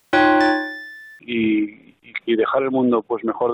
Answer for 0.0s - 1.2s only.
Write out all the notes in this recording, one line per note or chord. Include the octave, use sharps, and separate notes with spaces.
D#4 F4 C#5 G5 F#6
A6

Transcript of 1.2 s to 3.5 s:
y, y, dejar el mundo pues mejor